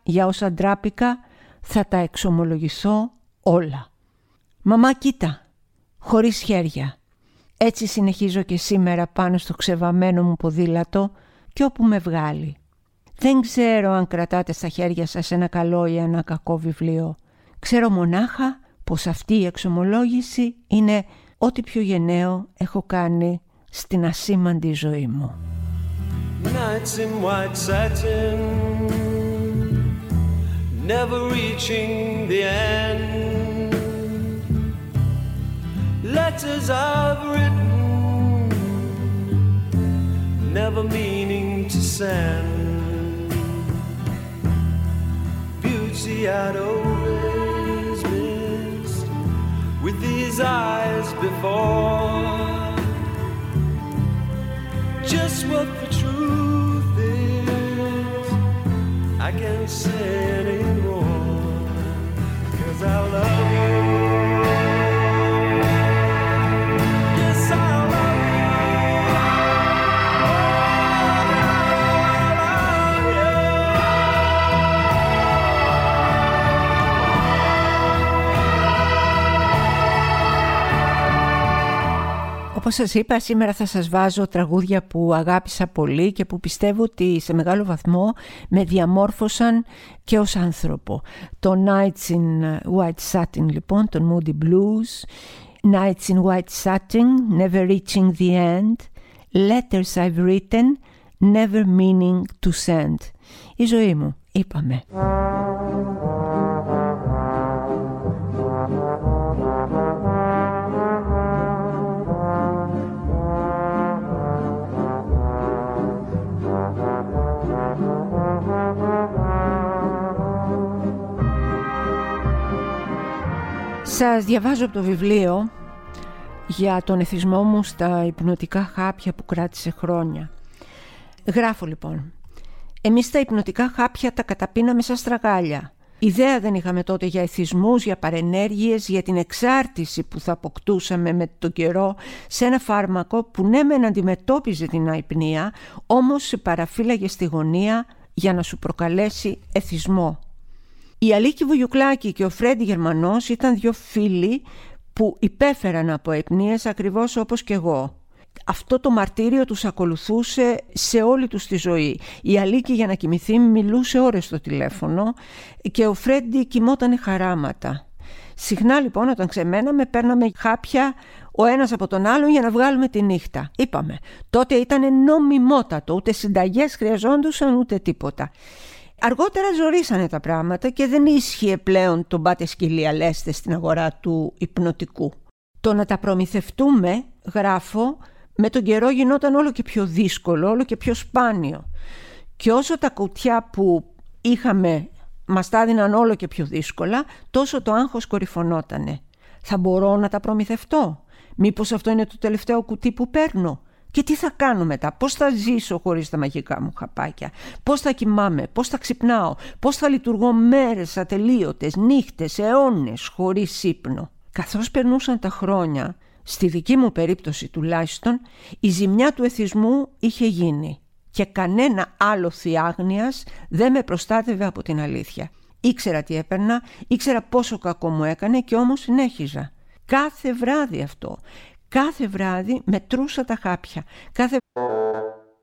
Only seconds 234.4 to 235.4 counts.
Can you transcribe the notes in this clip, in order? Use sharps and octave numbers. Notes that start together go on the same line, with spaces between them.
B2
A2
A2